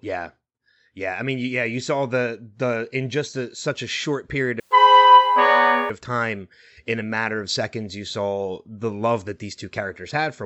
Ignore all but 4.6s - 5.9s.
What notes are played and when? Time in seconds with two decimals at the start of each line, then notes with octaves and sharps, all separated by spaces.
4.72 G#4 C5 B5
5.37 B3 G#4 C#5 D5 A#5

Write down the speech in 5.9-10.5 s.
of time, in a matter of seconds, you saw the love that these two characters had for